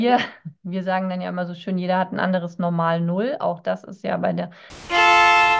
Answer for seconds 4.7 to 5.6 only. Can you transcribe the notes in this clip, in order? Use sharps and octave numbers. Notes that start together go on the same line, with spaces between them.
F4 A4